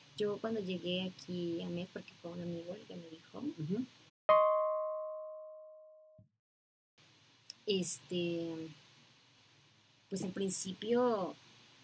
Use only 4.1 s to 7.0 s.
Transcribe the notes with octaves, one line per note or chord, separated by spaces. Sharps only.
D#5 C6 C#6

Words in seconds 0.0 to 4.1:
yo cuando llegué aquí a MED, porque fue un amigo el que me dijo,